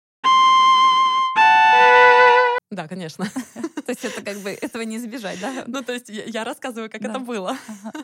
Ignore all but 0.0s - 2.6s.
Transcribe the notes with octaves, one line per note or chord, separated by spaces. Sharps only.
C6
F#5 A5
B4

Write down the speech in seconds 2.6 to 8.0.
Да, конечно. То есть это как бы этого не избежать, да? Ну, то есть я рассказываю, как это было.